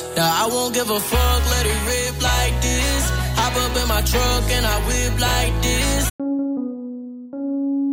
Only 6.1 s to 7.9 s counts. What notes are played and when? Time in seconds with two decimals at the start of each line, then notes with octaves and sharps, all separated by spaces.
6.20 C#4
6.39 C#4
6.57 B3
7.33 C#4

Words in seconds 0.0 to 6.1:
Now I won't give a fuck, let it rip like my truck and I whip like this.